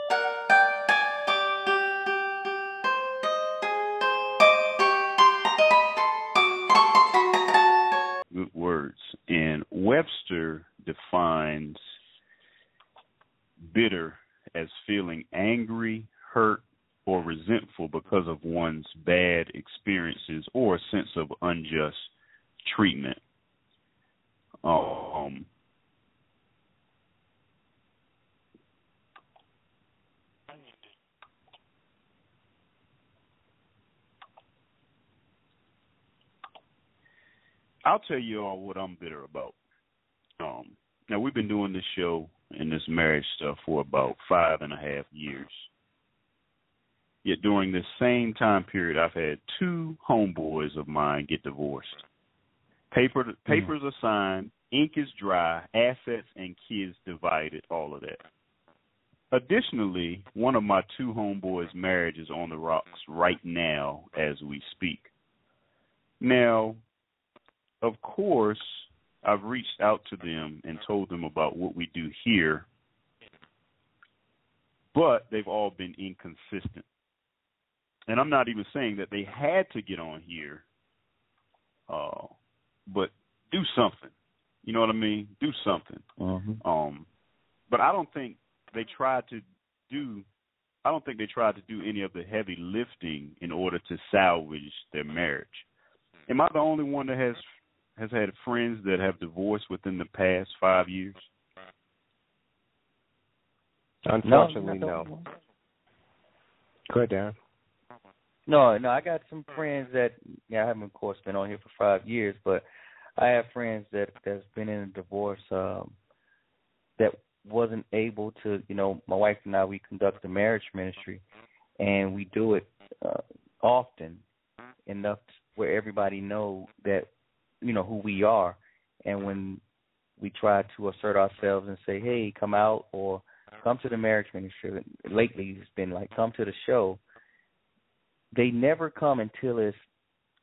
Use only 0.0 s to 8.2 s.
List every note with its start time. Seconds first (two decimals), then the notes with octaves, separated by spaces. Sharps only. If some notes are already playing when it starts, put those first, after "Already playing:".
Already playing: D5
0.10 A#4 F#5
0.49 D5 G5
0.89 D5 G#5
1.27 G4 D6
1.67 G4
2.06 G4
2.45 G4
2.84 C5
3.23 D#5
3.62 G#4
4.01 C5
4.40 D#5 D6
4.79 G4 C#6
5.18 G4 C6
5.45 A#5
5.58 D#5
5.71 B5
5.97 A4 C6
6.35 F#4 D6
6.69 C6
6.75 A4 C#6
6.95 C6
7.14 F#4 B5
7.33 A#5
7.48 A#5
7.53 F#4 A5
7.92 C#5